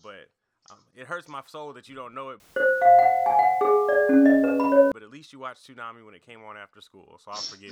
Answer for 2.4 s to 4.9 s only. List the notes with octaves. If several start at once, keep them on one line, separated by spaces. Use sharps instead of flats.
C5
F5
F#5
G#5
F#5
G#4
D5
C#4
D#5
B4
B5
C#5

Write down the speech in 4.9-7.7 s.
But at least you watched Toonami when it came on after school, so I'll forgive